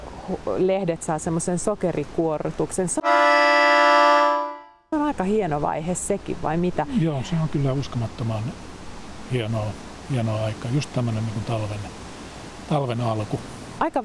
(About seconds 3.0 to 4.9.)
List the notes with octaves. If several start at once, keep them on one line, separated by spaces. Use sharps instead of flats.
D4 E4 F4